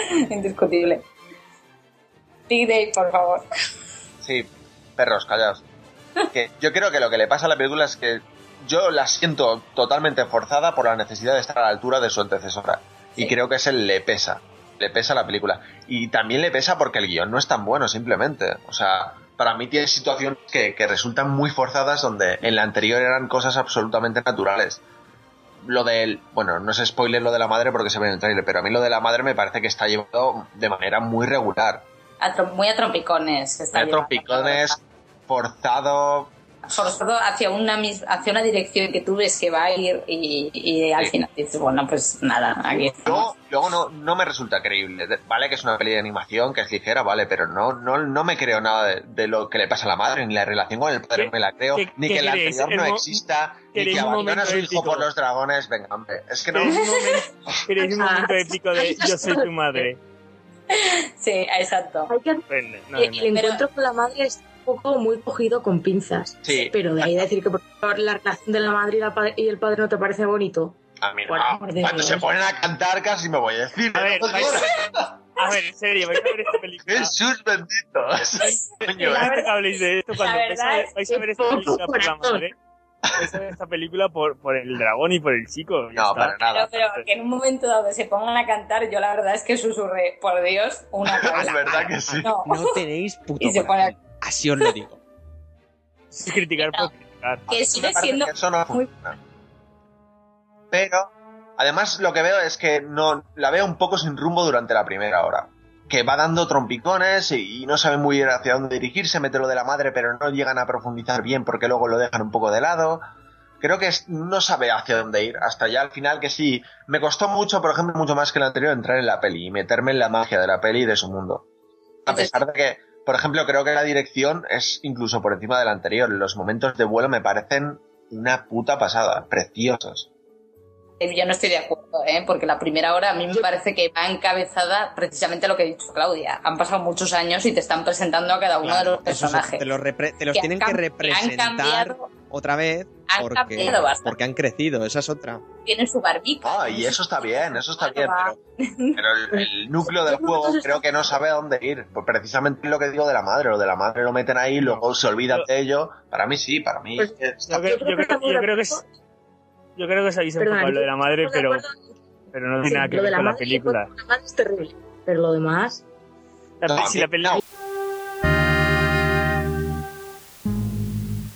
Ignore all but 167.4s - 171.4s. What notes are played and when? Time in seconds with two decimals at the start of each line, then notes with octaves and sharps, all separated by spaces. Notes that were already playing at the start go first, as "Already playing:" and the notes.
167.57 G4
168.24 D#2 D3 F4 D#5
170.45 G#1 A2 G#3